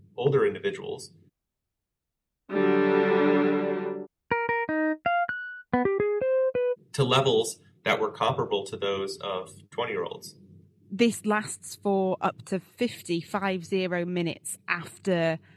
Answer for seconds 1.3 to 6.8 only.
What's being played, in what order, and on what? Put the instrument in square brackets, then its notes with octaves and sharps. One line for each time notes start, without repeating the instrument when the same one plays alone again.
[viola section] D3 F#3 G3 D4
[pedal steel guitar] A#4
A#4
D#4
F5
F#6
B3
G4
G#4
C5
B4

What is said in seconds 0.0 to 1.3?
older individuals